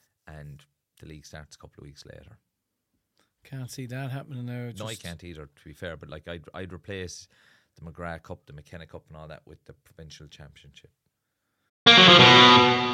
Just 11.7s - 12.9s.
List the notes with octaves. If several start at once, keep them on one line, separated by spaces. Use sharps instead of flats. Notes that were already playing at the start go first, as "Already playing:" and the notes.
A#3
F#3
F3
B2